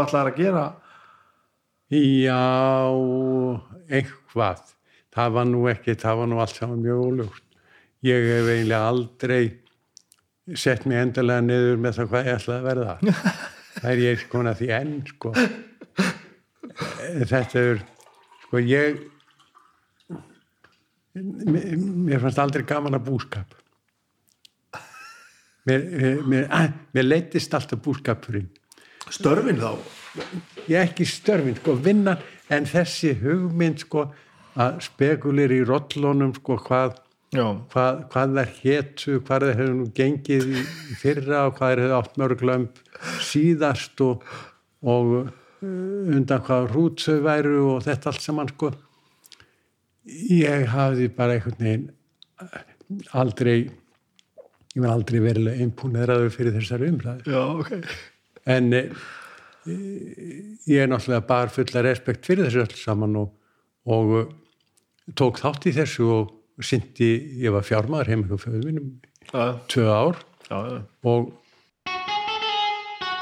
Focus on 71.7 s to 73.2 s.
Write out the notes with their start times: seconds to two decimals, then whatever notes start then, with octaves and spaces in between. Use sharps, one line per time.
71.87 F#4
72.08 G#4
72.28 A4
72.42 A4
72.49 G#4
73.02 F#4